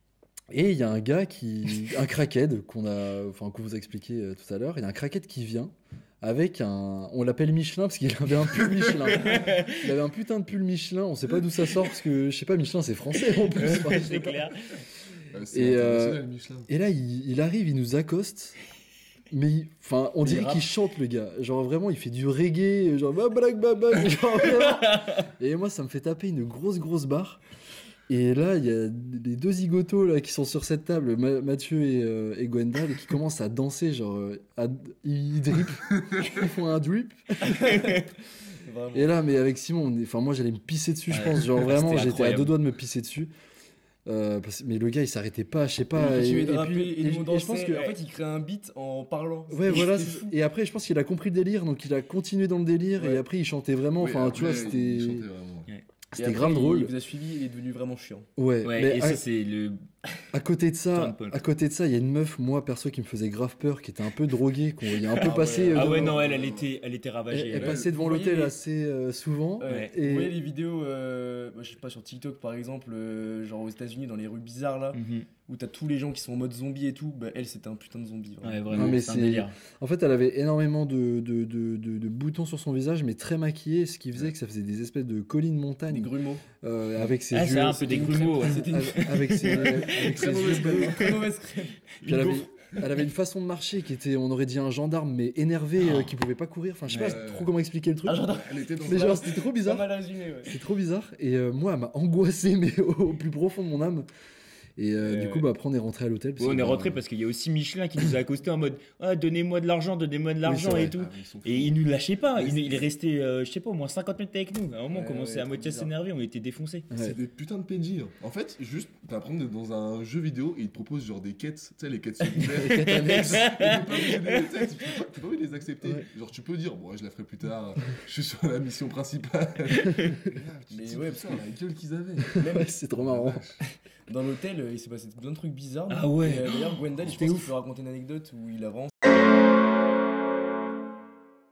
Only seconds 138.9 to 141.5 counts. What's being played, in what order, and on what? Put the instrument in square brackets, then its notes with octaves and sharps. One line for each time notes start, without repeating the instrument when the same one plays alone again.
[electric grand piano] F#2 A3 C#4 C5 A#6 B6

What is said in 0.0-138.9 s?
Et il y a un gars qui. Un crackhead qu'on a. Enfin, qu'on vous a expliqué euh, tout à l'heure. Il y a un crackhead qui vient avec un. On l'appelle Michelin parce qu'il avait un pull Michelin. Il avait un putain de pull Michelin. On sait pas d'où ça sort parce que, je sais pas, Michelin c'est français en plus. Enfin, c'est clair. C'est Et, euh. Et là, il, il arrive, il nous accoste. Mais enfin, on Il dirait qu'il chante le gars. Genre vraiment, il fait du reggae, genre bah black bah bah. genre, vraiment. Et moi, ça me fait taper une grosse grosse barre. Et là, il y a les deux zigotos là qui sont sur cette table, Ma- Mathieu et, euh, et Gwendal, qui commencent à danser, genre euh, à- ils drippent, ils font un drip. Vraiment. Et là, mais avec Simon, on est- enfin moi j'allais me pisser dessus, je pense. Genre vraiment, j'étais à deux doigts de me pisser dessus. Euh, parce- mais le gars, il s'arrêtait pas, je sais pas. il et, et rapper, puis- et, et je- et pense dansait, que. et en fait, il crée un beat en parlant. Ouais, voilà. Et après, je pense qu'il a compris le délire, donc il a continué dans le délire, Ouais. et après, il chantait vraiment. Oui, Enfin, après, tu vois, c'était. C'était grave il- drôle. Il vous a suivi, il est devenu vraiment chiant. Ouais, Ouais, mais et ça, c'est le. À côté de ça, à côté de ça, il y a une meuf, moi perso, qui me faisait grave peur, qui était un peu droguée, qu'on voyait un peu Ah passer. ouais. euh, Ah ouais, non, elle, elle était, elle était ravagée. elle elle. passait devant l'hôtel les- assez euh, souvent. Ouais. Et- Vous voyez les vidéos, euh, bah, je sais pas, sur TikTok par exemple, euh, genre aux États-Unis, dans les rues bizarres là, Mhm. où t'as tous les gens qui sont en mode zombie et tout, bah elle c'était un putain de zombie. Vraiment. Ouais, vraiment, Non, mais c'est un c'est- délire. En fait, elle avait énormément de, de, de, de, de boutons sur son visage, mais très maquillée, ce qui faisait que ça faisait des espèces de collines Des montagnes grumeaux. euh, avec ses Ah, yeux. c'est un peu des grumeaux. avec ses, avec très mauvaise crème. Très mauvaise crème. Puis elle avait, elle avait une façon de marcher qui était, on aurait dit un gendarme, mais énervé, Ah. euh, qui pouvait pas courir. Enfin, je sais pas trop comment expliquer le truc. Ah, gendarme. Elle était dans mais un- genre, c'était trop bizarre. ouais. C'était trop bizarre. Et euh, moi, elle m'a angoissé, mais au, au plus profond de mon âme. Et euh, du ouais. coup, bah, après, on est rentré à l'hôtel. Ouais, on que, est bah, rentré parce qu'il y a aussi Michelin qui nous a accosté en mode ah, donnez-moi de l'argent, donnez-moi de l'argent et tout. Ah. Et il nous lâchait pas. Il, il est resté, euh, je sais pas, au moins 50 minutes avec nous. À un moment, Ouais, on commençait ouais, à moitié à s'énerver, on était défoncés. ouais. C'est des putains de PNJ. hein. En fait, juste, d'être dans un jeu vidéo et ils te proposent genre des quêtes, tu sais, les quêtes secondaires. Les quêtes annexes. accepter. Ouais. Genre, tu peux dire, bon, ouais, je la ferai plus tard, je suis sur la mission principale. Là, tu Mais ouais, putain, la gueule qu'ils avaient. C'est trop marrant. Dans l'hôtel, euh, il s'est passé plein de trucs bizarres. Ah ouais. Euh, D'ailleurs, Gwendal, je C'était pense qu'il peut raconter une anecdote où il a vraiment